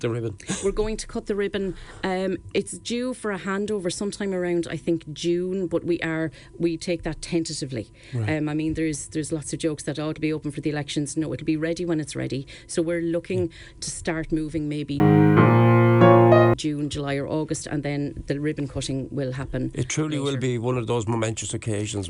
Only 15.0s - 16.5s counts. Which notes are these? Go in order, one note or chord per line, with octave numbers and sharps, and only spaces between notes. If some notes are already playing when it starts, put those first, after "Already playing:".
Already playing: G#2 D#3
A#2 F3
A#2 F3 C#5
D#5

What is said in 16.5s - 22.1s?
June, July, or August, and then the ribbon cutting will happen. It truly surely will be one of those momentous occasions,